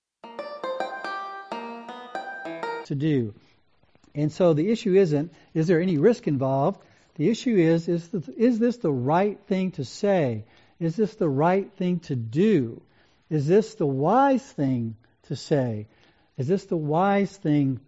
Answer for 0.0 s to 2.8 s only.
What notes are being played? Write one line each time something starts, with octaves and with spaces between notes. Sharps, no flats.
A#3
D5
C5
G5
G4
A#3
B3
G5
E3
A#4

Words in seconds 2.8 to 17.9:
to do. And so the issue isn't, is there any risk involved? The issue is, is, this, is this the right thing to say? Is this the right thing to do? Is this the wise thing to say? Is this the wise thing